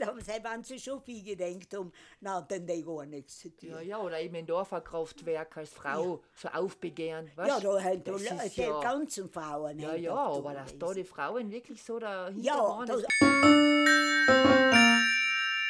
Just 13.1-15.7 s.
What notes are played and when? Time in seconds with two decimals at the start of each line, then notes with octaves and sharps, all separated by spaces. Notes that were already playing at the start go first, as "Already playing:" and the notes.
Already playing: A6 C#7
13.21 C#4
13.43 D4 E6
13.86 G6 A#6
14.28 C4 E6
14.44 C#4
14.50 C4
14.72 A#3 A6 D7 F7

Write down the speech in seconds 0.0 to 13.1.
sie haben sich schon viel gedacht um, na, dann die gar nichts zu tun. Ja, ja, oder eben ein Dorferkraftwerk als Frau so aufbegehren. Ja, weißt? da haben Das die, ja, ganzen Frauen. ja, ja, aber da dass da die Frauen wirklich so dahinter Ja, waren, das, das,